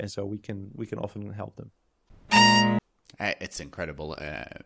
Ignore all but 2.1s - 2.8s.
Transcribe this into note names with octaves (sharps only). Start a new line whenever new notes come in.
A#2 G#3 A#5